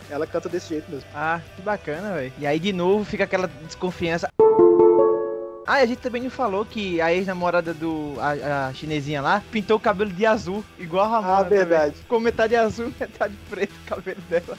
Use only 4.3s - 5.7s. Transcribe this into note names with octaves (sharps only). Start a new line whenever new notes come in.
A4
F4
A4
C#5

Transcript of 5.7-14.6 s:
Ah, e a gente também não falou que a ex-namorada do. A, a chinesinha lá pintou o cabelo de azul, igual a Ramona. Ah, também. verdade. Ficou metade azul, metade preto o cabelo dela.